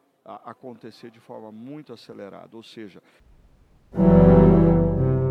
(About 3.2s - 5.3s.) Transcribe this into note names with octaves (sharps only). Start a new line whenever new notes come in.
F#1 F#2 E3 F#3 G3 B3
C3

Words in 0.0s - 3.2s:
acontecer de forma muito acelerada. Ou seja,